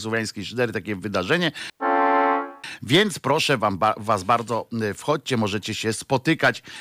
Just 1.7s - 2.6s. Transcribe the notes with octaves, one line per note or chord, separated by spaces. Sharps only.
C4 C#4 F4 A4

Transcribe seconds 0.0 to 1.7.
słowiańskiej szydery takie wydarzenie,